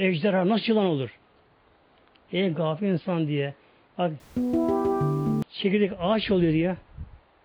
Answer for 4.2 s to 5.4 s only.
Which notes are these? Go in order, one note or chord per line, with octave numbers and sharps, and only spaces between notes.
B3
E4
G4
G4
D3
A3